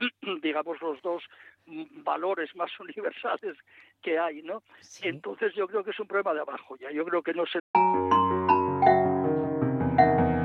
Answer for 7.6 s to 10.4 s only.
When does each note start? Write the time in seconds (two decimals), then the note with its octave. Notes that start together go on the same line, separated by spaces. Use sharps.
7.75 F#3 G#5 A#5
7.94 F#2
8.11 F#2 A#5 C6
8.30 F#3
8.49 F#2 A5 B5
8.68 C#3
8.82 G5
8.86 F#3 E5 F#5
9.05 C#3
9.24 D#3
9.43 D#3
9.62 C3
9.80 E2
9.98 D#3 E5 F#5
10.18 E2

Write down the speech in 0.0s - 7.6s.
digamos, los dos valores más universales que hay, ¿no? Entonces yo creo que es un problema de abajo ya, yo creo que no se